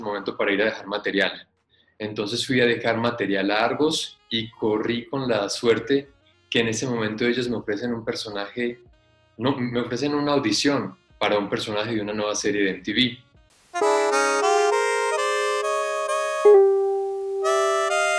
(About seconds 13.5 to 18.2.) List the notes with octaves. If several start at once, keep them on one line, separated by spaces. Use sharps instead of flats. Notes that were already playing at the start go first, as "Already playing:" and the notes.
F4
D4 E4 G#4
C#4 D#4
F4 G4
A#4 C5
D#5
C5 D5
C#5 D#5
C#5 D#5
G#4
G4
D5 E5
D#5 F5